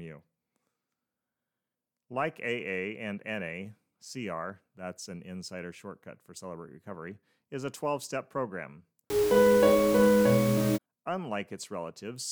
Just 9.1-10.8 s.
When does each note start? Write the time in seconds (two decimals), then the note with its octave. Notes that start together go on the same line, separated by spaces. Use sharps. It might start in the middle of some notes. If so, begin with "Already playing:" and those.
Already playing: D#4 G#4
9.31 G#3 B4
9.63 D#4 C#5
9.94 G#3 B4
10.25 B2 C#5
10.57 D#4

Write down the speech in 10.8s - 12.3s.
Unlike its relatives,